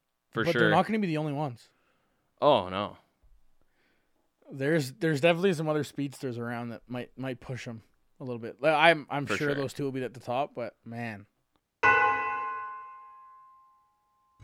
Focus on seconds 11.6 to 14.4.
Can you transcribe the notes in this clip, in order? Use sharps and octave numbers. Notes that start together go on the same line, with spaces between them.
G#5 C6 F#6 B6 D#7 E7